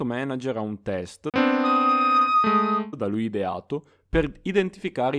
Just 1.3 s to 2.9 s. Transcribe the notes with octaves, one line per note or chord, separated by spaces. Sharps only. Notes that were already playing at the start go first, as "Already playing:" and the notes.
B3 C4 D4
D#6
G#3 A3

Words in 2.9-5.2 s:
da lui ideato per identificare